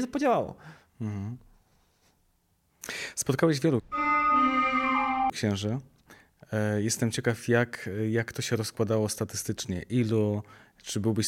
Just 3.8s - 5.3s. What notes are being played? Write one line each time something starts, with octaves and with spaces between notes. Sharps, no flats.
D4 D#6
C4
D6
C6
G#5
G5